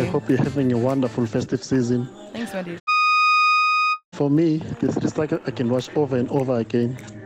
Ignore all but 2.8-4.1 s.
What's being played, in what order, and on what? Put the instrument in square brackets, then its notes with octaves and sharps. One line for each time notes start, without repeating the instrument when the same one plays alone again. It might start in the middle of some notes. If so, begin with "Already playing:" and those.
[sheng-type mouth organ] D#6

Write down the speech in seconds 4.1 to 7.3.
For me, this is like I can watch over and over again.